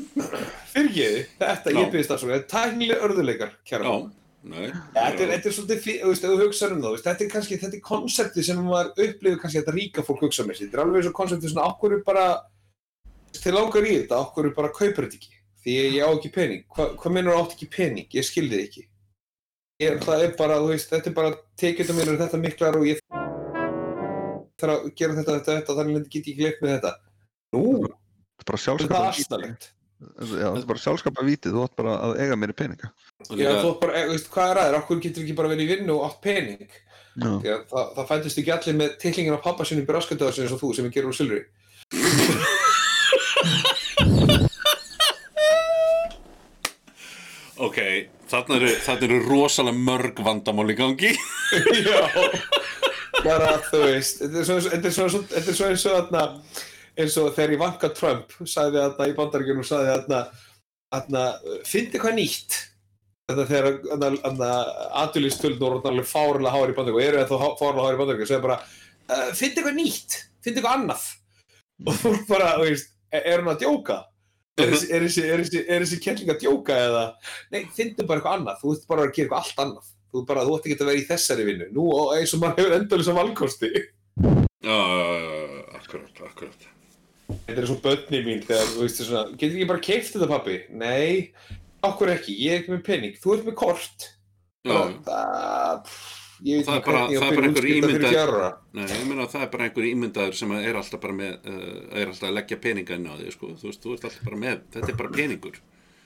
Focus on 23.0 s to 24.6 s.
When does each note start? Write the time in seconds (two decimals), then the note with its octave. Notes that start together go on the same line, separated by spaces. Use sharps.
23.12 D2 C#3 E3 F4
23.53 F#1 E2 B2 F#3 E4
23.94 G#1 F#2 D3 G3 F4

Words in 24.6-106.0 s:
þarf að gera þetta, þetta, þetta, þannig get ég ekki leikt með þetta. Nú, þetta er bara þetta er sjálfskapa aðstæðlegt. já, þetta er bara sjálfskapa vítið, þú átt bara að eiga meiri peninga Og Já, þú átt bara, þú veist, hvað er aðeins? Okkur getur ekki bara verið í vinnu og átt pening? já, það, það fættist ekki allir með titlingin á pappa sinni braskötaðar eins og þú sem við gerum úr silfri. Ok, þarna eru, þarna eru rosalega mörg vandamál í gangi Já, bara þú veist, þetta er svo, þetta er svo, svo, þetta er svo eins og þarna, eins og þegar Ivanka Trump sagði þarna í bandaríkjunum, sagði þarna, þarna, fyndi hvað nýtt. Þetta þegar þarna, aðdulistöldur og alveg fárlega háir í bandaríkjunum, og eru þetta fárlega háir í bandaríkjunum, sagði bara, uh, fyndi hvað nýtt, fyndi eitthvað annað. Og þú bara, þú veist, er, er hún að djóka? Er þessi, er þessi, er er kelling að djóka eða? Nei, fyndi bara eitthvað annað, þú veist bara að gera eitthvað allt annað. þú, ert bara, þú ætti ekki að vera í þessari vinnu. Nú eins og maður hefur endalisa valkosti. Já, akkurat, akkurat. Þetta er svo börni mín þegar, þú veist, svona, getur ekki bara keift þetta pappi? Nei, okkur ekki, ég er ekki með penning, þú ert með kort. Já, það, pff, ég Það er bara- það er bara einhver útskipta fyrir ímyndað- fjárra Nei, ég meina að það er bara einhver ímyndaður sem er alltaf bara með uh, er alltaf að leggja peninga inn á því sko. þú veist, þú ert alltaf bara með, þetta er bara peningur.